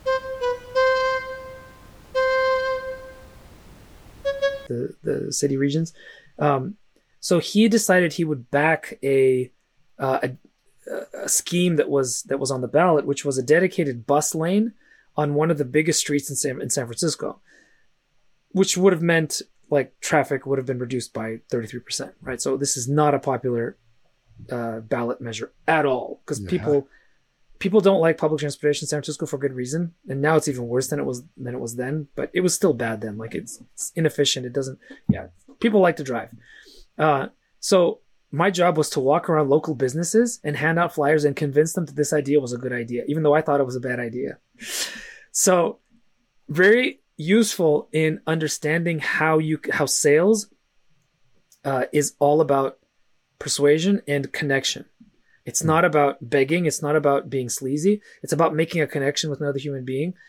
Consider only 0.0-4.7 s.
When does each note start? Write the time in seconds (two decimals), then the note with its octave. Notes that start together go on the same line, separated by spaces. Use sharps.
0.06 C5
0.41 B4
0.75 C5
2.15 C5
4.25 C#5
4.41 C#5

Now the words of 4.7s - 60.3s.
the, the city regions. Um, so he decided he would back a, uh, a a scheme that was that was on the ballot, which was a dedicated bus lane on one of the biggest streets in San, in San Francisco, which would have meant like traffic would have been reduced by 33%, right? So this is not a popular uh, ballot measure at all because Yeah. people people don't like public transportation in San Francisco for good reason, and now it's even worse than it was than it was then. But it was still bad then. Like it's, it's inefficient. It doesn't. Yeah, people like to drive. Uh, so my job was to walk around local businesses and hand out flyers and convince them that this idea was a good idea, even though I thought it was a bad idea. So very useful in understanding how you how sales uh, is all about persuasion and connection It's not about begging. It's not about being sleazy. It's about making a connection with another human being